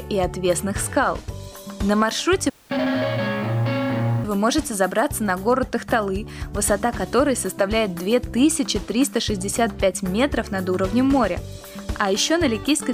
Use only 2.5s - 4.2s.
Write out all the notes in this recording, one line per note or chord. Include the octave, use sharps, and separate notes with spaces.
C4 C#5
D#5
C#5
A#2 D#5
C#5
G#3 C#5
A#2
C4 C#5
A#2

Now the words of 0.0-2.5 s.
и отвесных скал. На маршруте